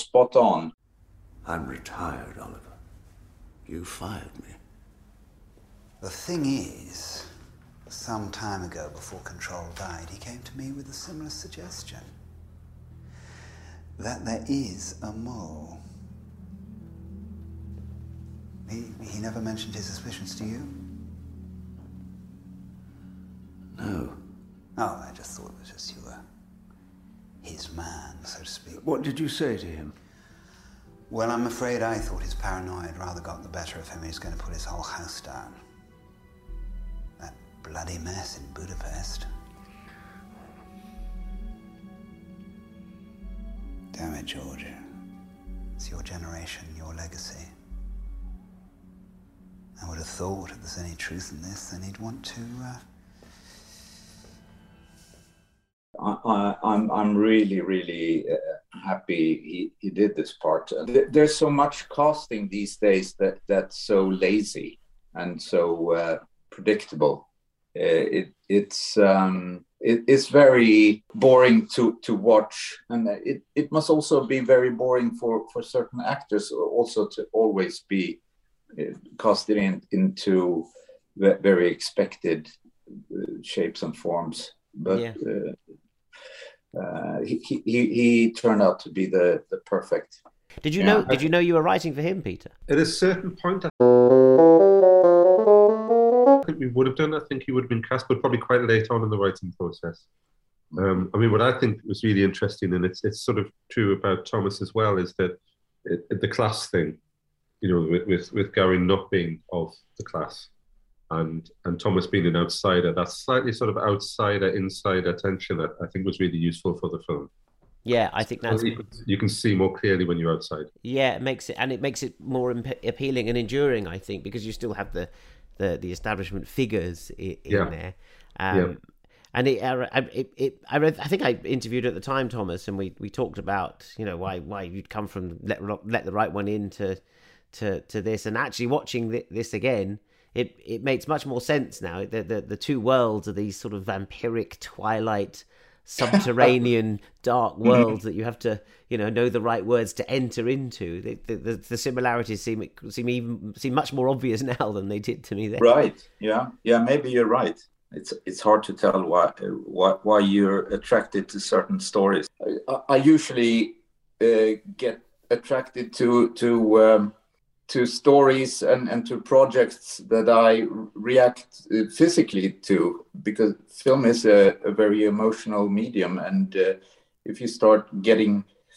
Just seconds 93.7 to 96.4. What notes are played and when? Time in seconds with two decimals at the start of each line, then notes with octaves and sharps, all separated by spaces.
93.80 B2
94.09 C3
94.38 E3
94.59 G3
94.81 F#3
95.03 F3
95.24 F#3
95.38 A3
95.46 G#3
95.69 A3
95.89 A#3
96.11 B3
96.26 C#4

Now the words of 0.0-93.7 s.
spot on. I'm retired, Oliver. You fired me. The thing is, some time ago, before Control died, he came to me with a similar suggestion that there is a mole he, he never mentioned his suspicions to you? No. Oh, I just thought it was just you were his man, so to speak. What did you say to him? Well, I'm afraid I thought his paranoia had rather got the better of him. He's going to put his whole house down. That bloody mess in Budapest. Damn it, George. It's your generation, your legacy. Thought if there's any truth in this, then he'd want to. Uh... I, I'm I'm really really uh, happy he, he did this part. There's so much casting these days that that's so lazy and so uh, predictable. Uh, it it's um, it, it's very boring to to watch, and it, it must also be very boring for for certain actors also to always be cast it in, into very expected uh, shapes and forms. But yeah. uh, uh, he, he, he turned out to be the, the perfect. Did you yeah. know? Did you know you were writing for him, Peter? At a certain point, I